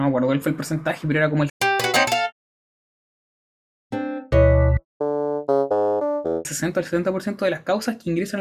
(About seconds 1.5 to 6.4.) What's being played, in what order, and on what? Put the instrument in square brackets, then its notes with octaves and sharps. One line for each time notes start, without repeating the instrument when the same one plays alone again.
[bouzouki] G4
F#4 B4
C4 C#4 D#4 F#5
A4 F5
[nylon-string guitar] C4 D4
[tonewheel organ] D2 B2 [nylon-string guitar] E3 C#5 D#5
[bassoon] D3
C#3
G#2
D4
E2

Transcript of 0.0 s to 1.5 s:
me acuerdo cuál fue el porcentaje, pero era como el